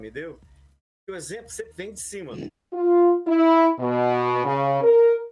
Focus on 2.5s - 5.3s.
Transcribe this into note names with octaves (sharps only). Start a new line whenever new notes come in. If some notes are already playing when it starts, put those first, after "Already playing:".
F4
E4
B2
C#3
A#4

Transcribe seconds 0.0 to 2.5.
me deu, que o exemplo sempre vem de cima.